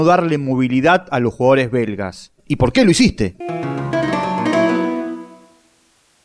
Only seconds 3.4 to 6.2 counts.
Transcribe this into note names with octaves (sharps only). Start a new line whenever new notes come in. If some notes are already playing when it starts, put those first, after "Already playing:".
Already playing: F4
E3
C#3
C#2
C#2 E4
D#4
F#3 D4
F#3
A#2
D#4
F#3 E4
B3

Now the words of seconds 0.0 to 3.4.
darle movilidad a los jugadores belgas? ¿Y por qué lo hiciste?